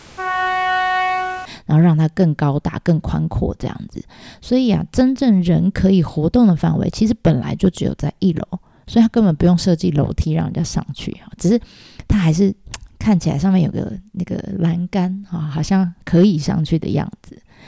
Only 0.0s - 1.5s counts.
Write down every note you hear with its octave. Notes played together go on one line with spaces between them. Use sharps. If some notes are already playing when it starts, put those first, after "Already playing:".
F#4